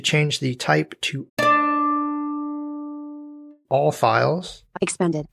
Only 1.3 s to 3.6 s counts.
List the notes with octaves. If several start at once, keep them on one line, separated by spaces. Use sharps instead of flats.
D4 D5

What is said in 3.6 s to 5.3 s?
all files. Expanded.